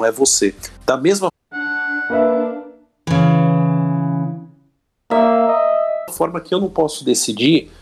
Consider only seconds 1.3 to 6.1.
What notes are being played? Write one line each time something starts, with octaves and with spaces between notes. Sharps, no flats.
D4 F#5
A#3 D4 B4 E5
C#3 E3
A#3 E5
D#5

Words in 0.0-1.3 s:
é você. Da mesma